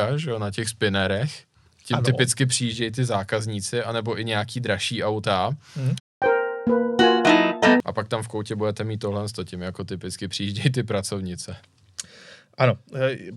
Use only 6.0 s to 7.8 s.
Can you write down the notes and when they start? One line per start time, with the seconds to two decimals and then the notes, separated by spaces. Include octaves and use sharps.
6.22 A#4 C5 G5
6.67 A#3 B4
6.99 A#3 F4 F#4 G#5
7.25 F#3 D#4 E4 E5 A5
7.62 G3 A3 B3 D#5 A#5